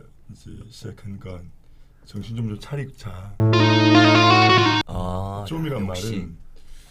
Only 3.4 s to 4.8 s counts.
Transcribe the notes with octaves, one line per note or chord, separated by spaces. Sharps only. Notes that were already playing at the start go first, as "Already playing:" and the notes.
Already playing: A2
F4
D#4
F4
D#4
F4
F#4
F#4
F4
D#4